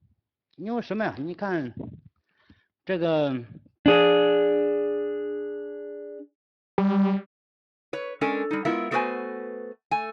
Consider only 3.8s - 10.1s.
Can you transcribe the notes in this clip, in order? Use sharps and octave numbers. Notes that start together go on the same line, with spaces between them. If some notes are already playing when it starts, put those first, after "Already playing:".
D4 G#4
G3
B4 C#5
G#3 C#4 D4 A4 A#4 G#5
G3 D#4
G#3 B3 E4 F4 A#4 E5
A3 B3 F#4 B4 C5 G#5
A3 G#5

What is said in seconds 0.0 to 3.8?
因为什么呀？你看这个